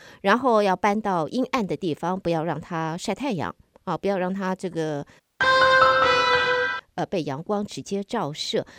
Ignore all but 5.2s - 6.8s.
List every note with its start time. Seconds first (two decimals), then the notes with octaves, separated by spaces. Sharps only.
5.41 C5 G6
5.61 F#6
5.82 E6
6.02 B4 E6
6.33 G6